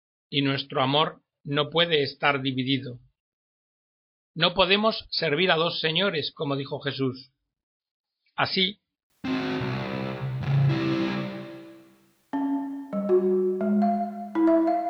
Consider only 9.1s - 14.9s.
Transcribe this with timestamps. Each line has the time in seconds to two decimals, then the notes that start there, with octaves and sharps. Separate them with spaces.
9.25 C4 F#4
9.60 C2
10.41 A2 C#3
10.69 G3 E4
12.33 C#4
12.93 G3
13.09 F#4
13.61 G#3
13.82 F5
14.35 E4
14.47 E5
14.67 F5